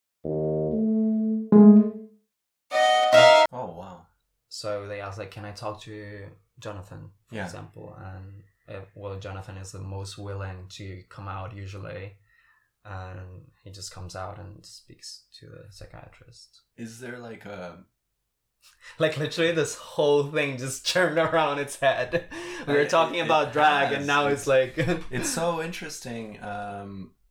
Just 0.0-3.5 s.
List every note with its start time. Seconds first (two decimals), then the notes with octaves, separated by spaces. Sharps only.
0.24 D#2
0.72 A3
1.52 G#3 A3
2.72 D#5 F#5
3.13 D#4 A#4 E5 F5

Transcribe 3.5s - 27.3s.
Oh wow. So they ask like can i talk to jonathan for Yeah. example and uh, well jonathan is the most willing to come out usually and he just comes out and speaks to the psychiatrist Is there like a like literally this whole thing just turned around its head we were talking it about drag has. and now it's like it's so interesting um